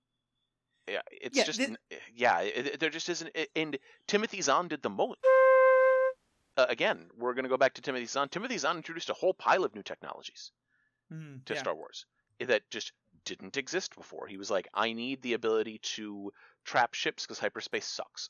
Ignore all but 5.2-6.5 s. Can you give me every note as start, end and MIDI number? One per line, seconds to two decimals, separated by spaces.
5.24 6.08 72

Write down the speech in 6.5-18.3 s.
Uh, again, we're going to go back to Timothy Zahn. Timothy Zahn introduced a whole pile of new technologies Mhm, to yeah. Star Wars that just didn't exist before. He was like, I need the ability to trap ships because hyperspace sucks.